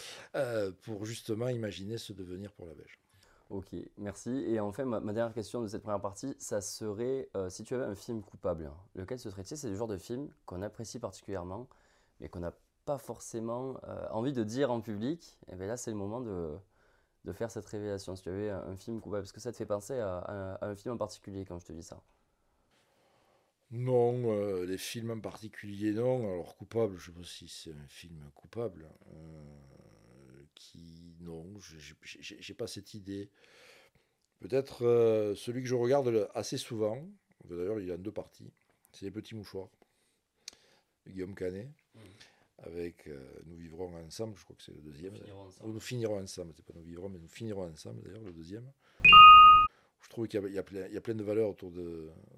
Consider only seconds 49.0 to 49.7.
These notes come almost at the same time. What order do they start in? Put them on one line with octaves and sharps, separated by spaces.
D#7 F7 D#6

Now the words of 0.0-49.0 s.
euh, pour justement imaginer ce devenir pour la Belge. Ok, merci. Et enfin, ma, dernière question de cette première partie, ça serait euh, si tu avais un film coupable, lequel ce serait-il? C'est le genre de film qu'on apprécie particulièrement, mais qu'on n'a pas forcément euh, envie de dire en public. Et bien là, c'est le moment de, de, faire cette révélation. Si tu avais un, film coupable, parce que ça te fait penser à un film en particulier quand je te dis ça non, euh, les films en particulier, non. Alors, coupable, je sais pas si c'est un film coupable. Euh, qui, non, j'ai pas cette idée. Peut-être euh, celui que je regarde assez souvent, d'ailleurs, il y a deux parties. C'est Les Petits Mouchoirs, de Guillaume Canet. Mmh. Avec Nous vivrons ensemble, je crois que c'est le deuxième. Nous finirons ensemble. Nous finirons ensemble, c'est pas Nous vivrons, mais Nous finirons ensemble, d'ailleurs, le deuxième.